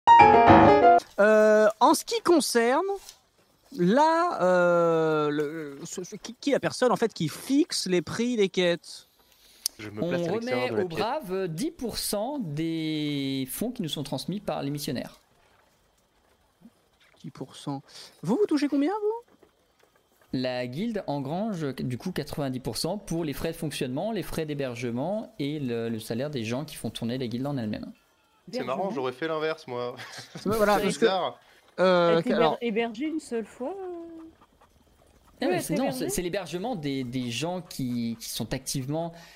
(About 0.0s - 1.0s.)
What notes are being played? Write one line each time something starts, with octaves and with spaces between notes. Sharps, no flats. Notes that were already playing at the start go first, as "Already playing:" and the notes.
A#5
E1 A4 G#5 D7
A#3 G#4
A1 D#2 G#2 E3
D4 G#4
B3 F4 F5